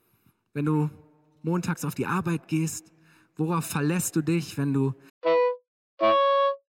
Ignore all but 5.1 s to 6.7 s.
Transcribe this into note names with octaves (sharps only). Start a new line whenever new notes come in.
E4 B4
E4 C#5